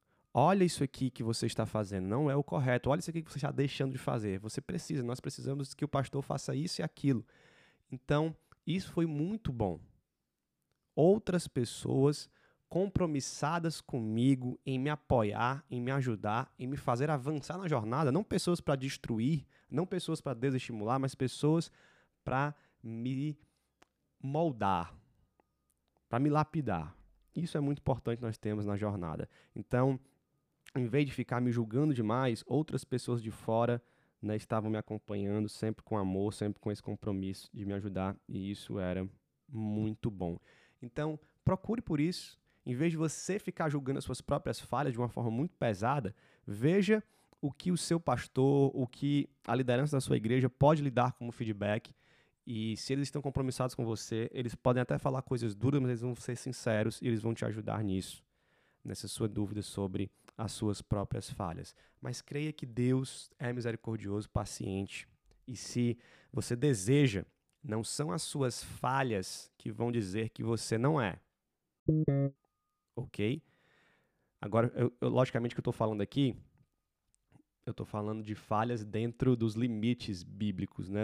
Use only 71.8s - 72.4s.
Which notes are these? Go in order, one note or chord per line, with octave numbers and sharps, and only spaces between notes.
D#3
C#3